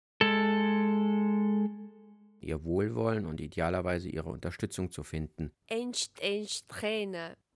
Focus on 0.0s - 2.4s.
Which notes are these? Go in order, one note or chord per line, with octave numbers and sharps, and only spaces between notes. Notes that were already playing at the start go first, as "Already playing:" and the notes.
G#3 A4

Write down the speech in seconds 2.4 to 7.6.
Ihr Wohlwollen und idealerweise Ihre Unterstützung zu finden. Einstein-Träne.